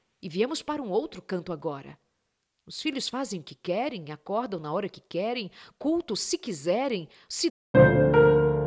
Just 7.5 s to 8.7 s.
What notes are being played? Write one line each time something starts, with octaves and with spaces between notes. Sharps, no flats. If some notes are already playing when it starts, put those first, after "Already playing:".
D2 D3 F3 C5
A#4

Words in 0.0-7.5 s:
e viemos para um outro canto agora. Os filhos fazem o que querem, acordam na hora que querem, culto se quiserem, se